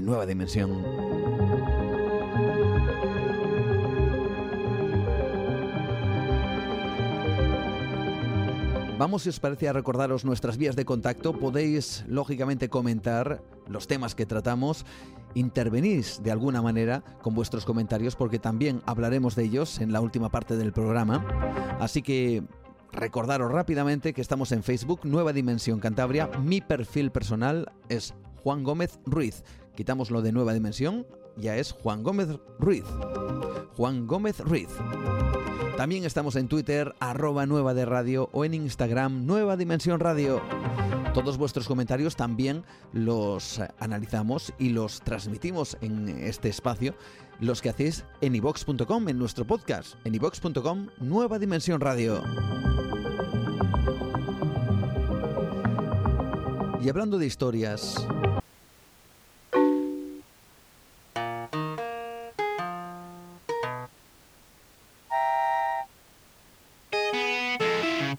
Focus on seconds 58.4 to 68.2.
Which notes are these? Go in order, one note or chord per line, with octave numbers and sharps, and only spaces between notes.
D4 F#4 B4
A#2
D#3
A#3
G#4
F3
A#4
B2
E5 G5 A#5
G#4 D#5
B3
F2 G#3 A4
E4 F4 E5
C#3